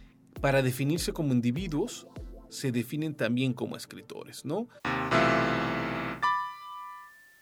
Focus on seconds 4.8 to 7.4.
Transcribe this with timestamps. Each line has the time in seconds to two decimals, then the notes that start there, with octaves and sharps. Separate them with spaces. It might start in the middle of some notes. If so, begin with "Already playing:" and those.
4.85 D#2 C3
5.11 B1 C3 E3 A3 F4 E5
6.23 B5 D6 A6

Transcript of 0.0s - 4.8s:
para definirse como individuos se definen también como escritores, ¿no?